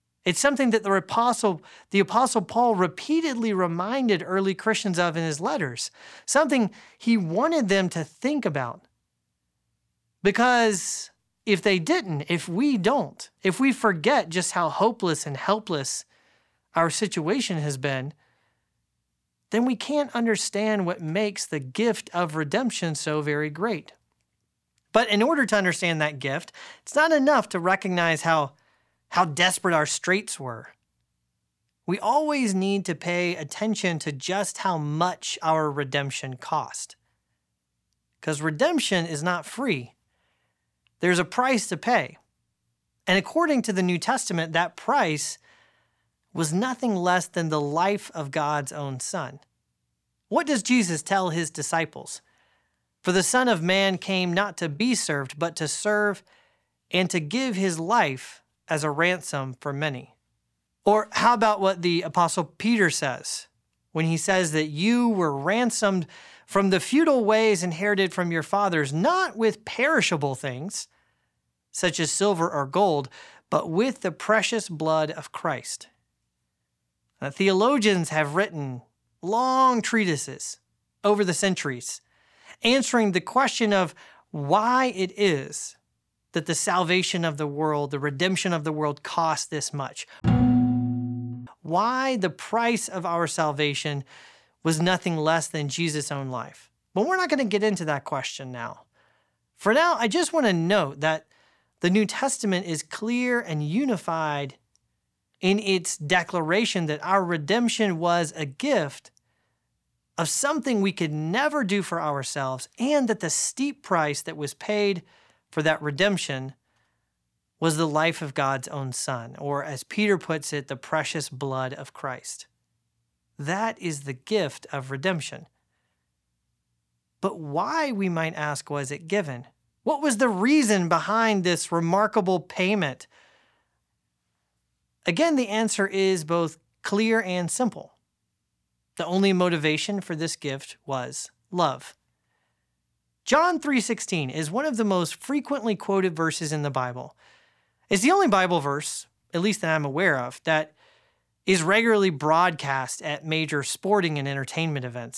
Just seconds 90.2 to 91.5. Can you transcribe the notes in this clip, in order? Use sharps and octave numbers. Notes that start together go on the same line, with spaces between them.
A#2 B3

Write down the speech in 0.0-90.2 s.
It's something that the apostle, the apostle Paul repeatedly reminded early Christians of in his letters, something he wanted them to think about. Because if they didn't, if we don't, if we forget just how hopeless and helpless our situation has been, then we can't understand what makes the gift of redemption so very great. But in order to understand that gift, it's not enough to recognize how, how desperate our straits were. We always need to pay attention to just how much our redemption cost. Because redemption is not free, there's a price to pay. And according to the New Testament, that price was nothing less than the life of God's own Son. What does Jesus tell his disciples? For the Son of Man came not to be served, but to serve and to give his life as a ransom for many. Or how about what the Apostle Peter says when he says that you were ransomed from the futile ways inherited from your fathers, not with perishable things, such as silver or gold, but with the precious blood of Christ. Now, theologians have written long treatises over the centuries answering the question of why it is that the salvation of the world, the redemption of the world cost this much.